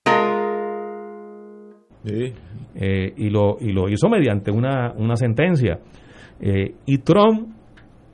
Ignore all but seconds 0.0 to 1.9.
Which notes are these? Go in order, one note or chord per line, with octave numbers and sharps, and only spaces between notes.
G#3 F4 A#4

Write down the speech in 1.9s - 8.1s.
Eh, y, lo, y lo hizo mediante una, una sentencia. Eh, y Trump,